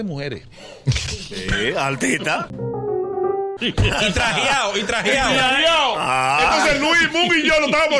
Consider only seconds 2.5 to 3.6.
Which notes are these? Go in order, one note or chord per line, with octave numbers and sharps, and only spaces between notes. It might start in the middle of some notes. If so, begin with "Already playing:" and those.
Already playing: C2 B2 G3 C4
A#4
G#4
F#4
G4
F#4
G4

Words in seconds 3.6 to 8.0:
Y trajeado, y trajeado. Ah. Entonces Luis, Mum y yo lo estábamos